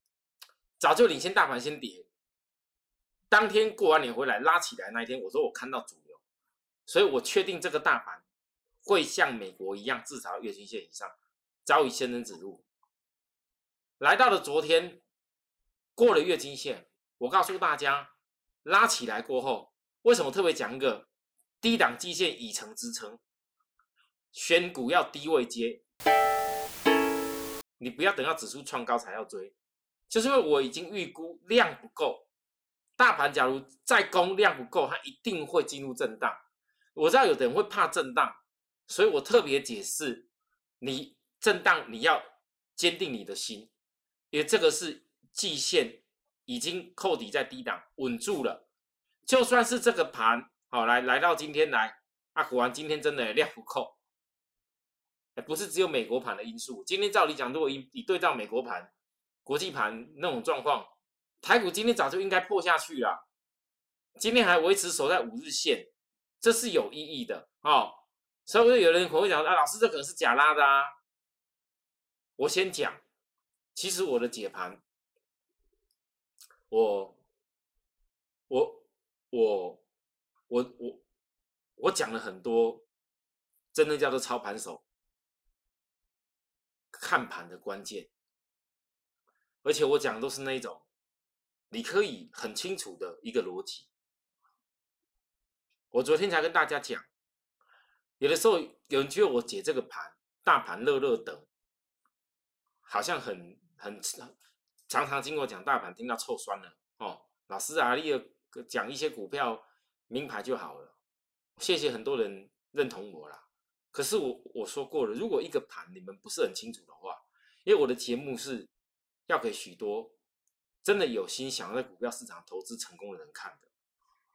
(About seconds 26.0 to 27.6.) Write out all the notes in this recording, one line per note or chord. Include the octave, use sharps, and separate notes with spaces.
A4 D5 E5 G5
C#4 E4 A4 A#4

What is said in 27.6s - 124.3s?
你不要等到指数创高才要追，就是因为我已经预估量不够，大盘假如再攻量不够，它一定会进入震荡。我知道有的人会怕震荡，所以我特别解释，你震荡你要坚定你的心，因为这个是季线。已经扣底在低档稳住了，就算是这个盘好来来到今天来啊，果然今天真的量不够，哎，不是只有美国盘的因素。今天照理讲，如果一一对照美国盘、国际盘那种状况，台股今天早就应该破下去了。今天还维持守在五日线，这是有意义的哦。所以有人可能会讲啊，老师这可能是假拉的啊。我先讲，其实我的解盘。我我我我我我讲了很多，真的叫做操盘手看盘的关键，而且我讲的都是那种，你可以很清楚的一个逻辑。我昨天才跟大家讲，有的时候有人觉得我解这个盘，大盘热热等，好像很很。常常经过讲大盘，听到臭酸了哦。老师啊，你讲一些股票名牌就好了。谢谢很多人认同我啦。可是我我说过了，如果一个盘你们不是很清楚的话，因为我的节目是要给许多真的有心想要在股票市场投资成功的人看的。